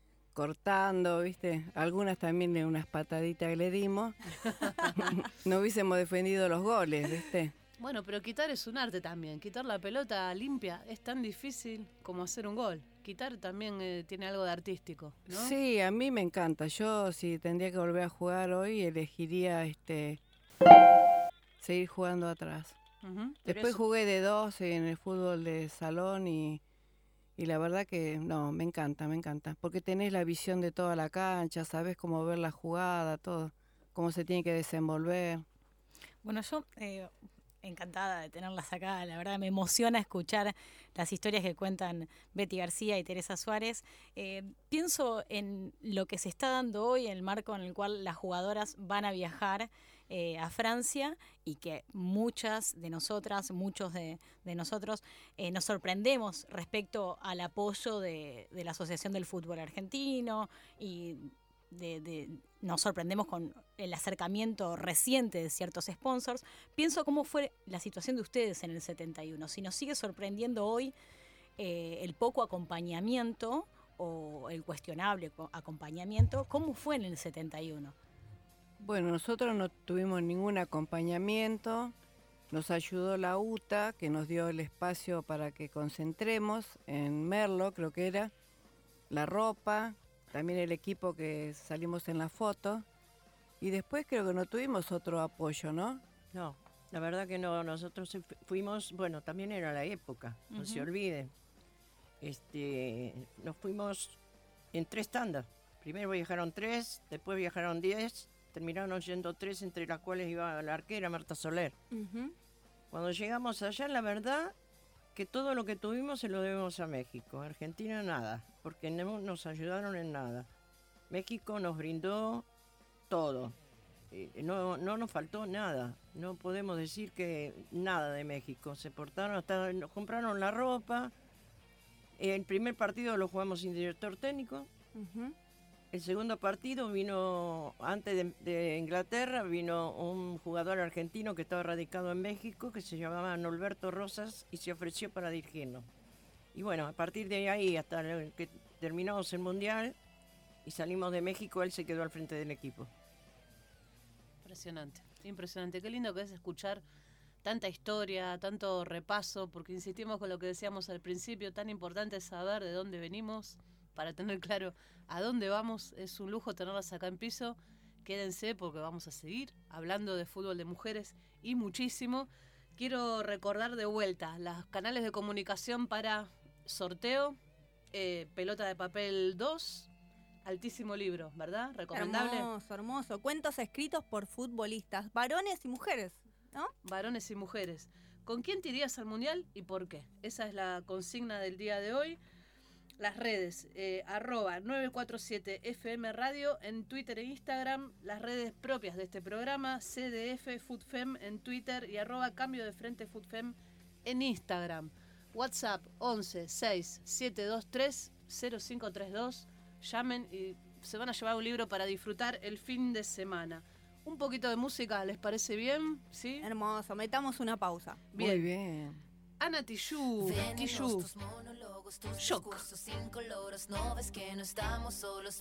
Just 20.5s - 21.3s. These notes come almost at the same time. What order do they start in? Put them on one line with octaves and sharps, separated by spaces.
C5 F5 G5